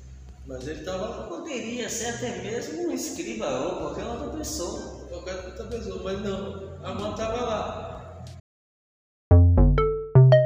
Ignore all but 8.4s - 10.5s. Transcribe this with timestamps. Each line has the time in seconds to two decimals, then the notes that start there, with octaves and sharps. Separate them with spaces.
9.31 F2
9.58 G1
9.78 A4
10.15 C3
10.32 D#5